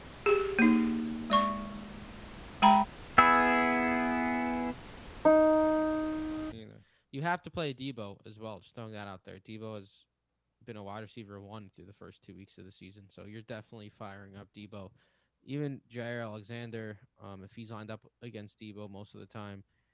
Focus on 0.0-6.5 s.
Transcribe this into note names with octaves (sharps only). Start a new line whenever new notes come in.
G4 G#4
A#3 D#4
G#3 D5 C#6
G#3 G5 A#5 B5
B3 E4 G#4 E6
D#4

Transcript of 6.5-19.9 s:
me either. You have to play Deebo as well. Just throwing that out there. Deebo has been a wide receiver one through the first two weeks of the season, so you're definitely firing up Deebo. Even Jaire Alexander, um, if he's lined up against Deebo most of the time,